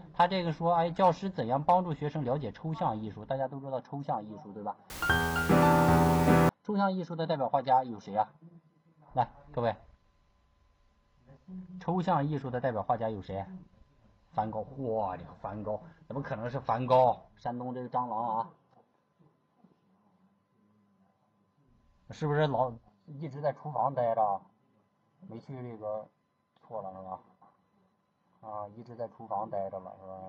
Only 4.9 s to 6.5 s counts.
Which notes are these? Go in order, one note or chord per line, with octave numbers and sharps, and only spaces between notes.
F6
E2 G6
F6
C3 E3 B3 D4
A5
E2
C3 E3 B3 D4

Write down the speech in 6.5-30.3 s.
抽象艺术的代表画家有谁啊？来，各位，抽象艺术的代表画家有谁？梵高，我的梵高，怎么可能是梵高？山东这个蟑螂啊，是不是老？一直在厨房待着，没去这个，错了是吧？啊，一直在厨房待着了是吧？